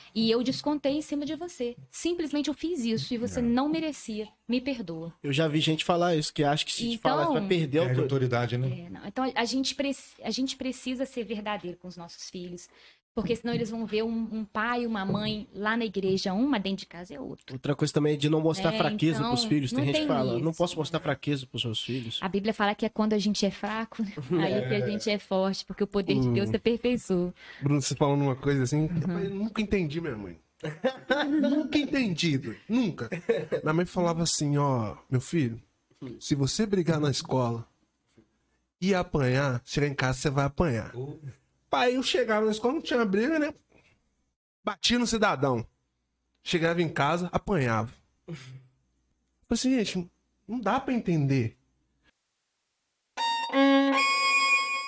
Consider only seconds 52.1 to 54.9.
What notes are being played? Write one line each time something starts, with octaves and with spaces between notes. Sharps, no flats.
A#5
C#4
C#6 D#7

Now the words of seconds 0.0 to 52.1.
e eu descontei em cima de você. Simplesmente eu fiz isso e você não, não merecia. Me perdoa. Eu já vi gente falar isso, que acha que se então, te falar, vai perder a autoridade, né? É, então a gente, a gente precisa ser verdadeiro com os nossos filhos. Porque senão eles vão ver um, um pai e uma mãe lá na igreja, uma dentro de casa é outra. Outra coisa também é de não mostrar é, fraqueza então, pros filhos. Tem gente que fala, isso. não posso mostrar fraqueza pros seus filhos. A Bíblia fala que é quando a gente é fraco, né? aí que a gente é forte, porque o poder de Deus se aperfeiçoa. Bruno, você falando uma coisa assim, uhum. eu nunca entendi minha mãe. nunca entendido, nunca. Minha mãe falava assim, ó, meu filho, se você brigar na escola e apanhar, chegar em casa você vai apanhar. Pai, eu chegava na escola, não tinha briga, né? Batia no cidadão. Chegava em casa, apanhava. Falei assim, gente, não dá pra entender.